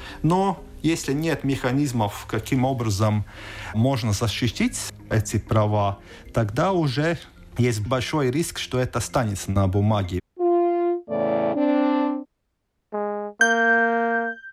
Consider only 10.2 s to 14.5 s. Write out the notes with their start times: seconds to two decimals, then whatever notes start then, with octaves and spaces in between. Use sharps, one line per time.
10.39 F4
11.09 E2 A2 C#3 A3 D5
11.55 C4 D4
12.93 G#3
13.41 A#3 G6